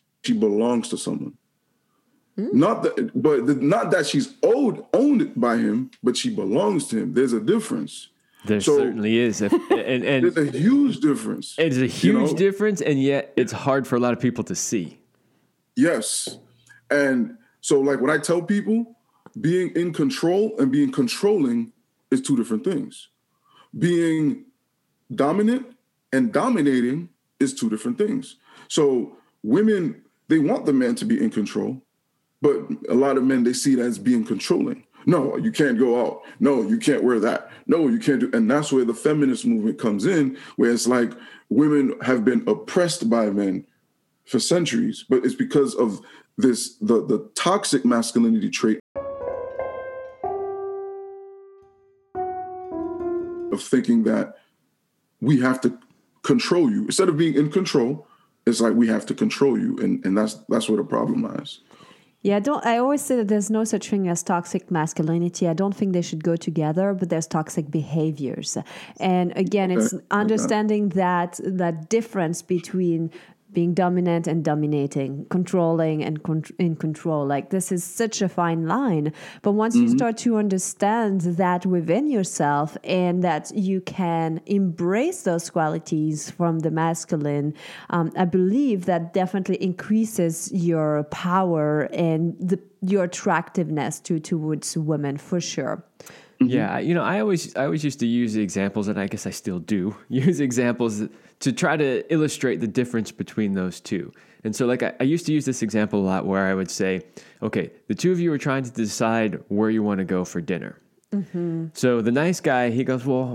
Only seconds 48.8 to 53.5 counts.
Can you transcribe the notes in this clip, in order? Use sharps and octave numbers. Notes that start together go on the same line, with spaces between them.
C#5
B4
C5
C5
G4
F#4
E4
F4
F4
F4